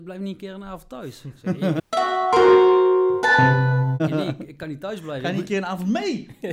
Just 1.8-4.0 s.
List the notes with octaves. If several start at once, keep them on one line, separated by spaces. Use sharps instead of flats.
F#4 E5
F#4 A#4 C5 C6
B4 A5
C3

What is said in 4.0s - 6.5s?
nee, ik, ik kan niet thuis blijven. Ga je niet een keer een avond mee? Ja.